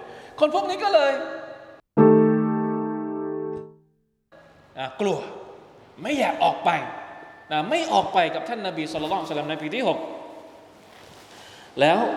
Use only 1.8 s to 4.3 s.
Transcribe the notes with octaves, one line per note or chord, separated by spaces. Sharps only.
D#3 A3 G4 A4